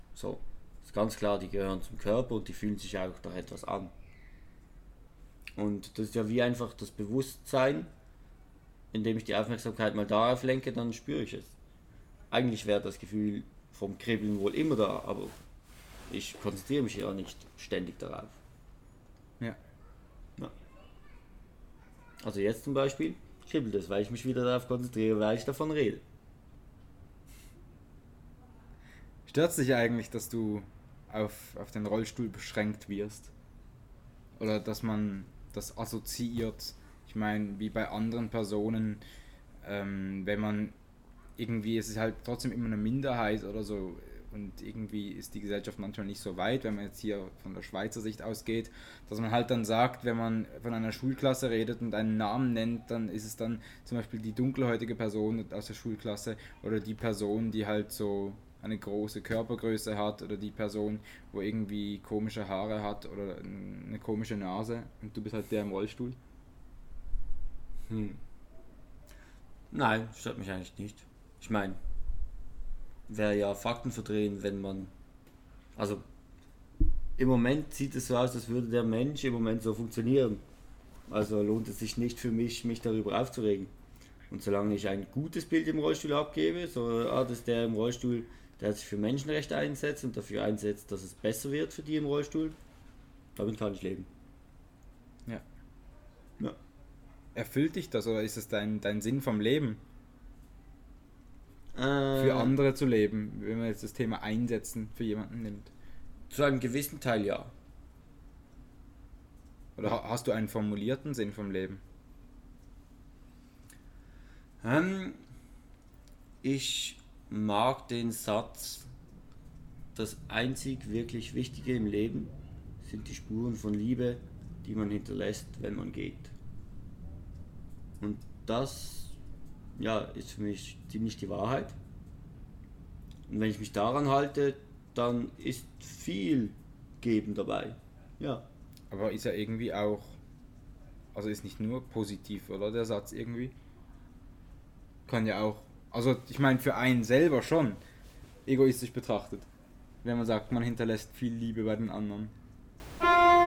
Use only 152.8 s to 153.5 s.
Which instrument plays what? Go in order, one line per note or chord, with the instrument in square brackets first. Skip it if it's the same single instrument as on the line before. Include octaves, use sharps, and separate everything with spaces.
[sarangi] F4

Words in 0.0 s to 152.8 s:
So. Ist ganz klar, die gehören zum Körper und die fühlen sich auch nach etwas an. Und das ist ja wie einfach das Bewusstsein, indem ich die Aufmerksamkeit mal darauf lenke, dann spüre ich es. Eigentlich wäre das Gefühl vom Kribbeln wohl immer da, aber ich konzentriere mich ja nicht ständig darauf. Ja. Also jetzt zum Beispiel kribbelt es, weil ich mich wieder darauf konzentriere, weil ich davon rede. Stört es dich eigentlich, dass du auf, auf den Rollstuhl beschränkt wirst? Oder dass man das assoziiert? Ich meine, wie bei anderen Personen, ähm, wenn man irgendwie, es ist halt trotzdem immer eine Minderheit oder so, und irgendwie ist die Gesellschaft manchmal nicht so weit, wenn man jetzt hier von der Schweizer Sicht ausgeht, dass man halt dann sagt, wenn man von einer Schulklasse redet und einen Namen nennt, dann ist es dann zum Beispiel die dunkelhäutige Person aus der Schulklasse oder die Person, die halt so eine große Körpergröße hat oder die Person, wo irgendwie komische Haare hat oder eine komische Nase und du bist halt der im Rollstuhl. Hm. Nein, stört mich eigentlich nicht. Ich meine, wäre ja Fakten verdrehen, wenn man. Also im Moment sieht es so aus, als würde der Mensch im Moment so funktionieren. Also lohnt es sich nicht für mich, mich darüber aufzuregen. Und solange ich ein gutes Bild im Rollstuhl abgebe, so ah, dass der im Rollstuhl, der sich für Menschenrechte einsetzt und dafür einsetzt, dass es besser wird für die im Rollstuhl, damit kann ich leben. Ja. Ja. erfüllt dich das oder ist es dein, dein Sinn vom Leben? Äh, Für andere zu leben, wenn man jetzt das Thema Einsetzen für jemanden nimmt. Zu einem gewissen Teil ja. Oder ha- hast du einen formulierten Sinn vom Leben? Ähm, ich mag den Satz, das einzig wirklich Wichtige im Leben sind die Spuren von Liebe, die man hinterlässt, wenn man geht. Und das, ja, ist für mich ziemlich die Wahrheit. Und wenn ich mich daran halte, dann ist viel Geben dabei. Ja. Aber ist ja irgendwie auch, also ist nicht nur positiv, oder der Satz irgendwie? Kann ja auch, also ich meine für einen selber schon, egoistisch betrachtet. Wenn man sagt, man hinterlässt viel Liebe bei den anderen,